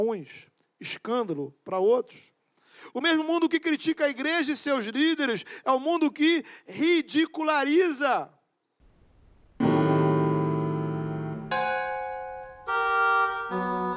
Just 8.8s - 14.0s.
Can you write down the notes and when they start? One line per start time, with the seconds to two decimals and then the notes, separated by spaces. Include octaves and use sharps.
9.60 A2 C3 D#3 F#3
11.51 C5 F#5 G#5
12.67 G4 A#4
13.51 F#3 B3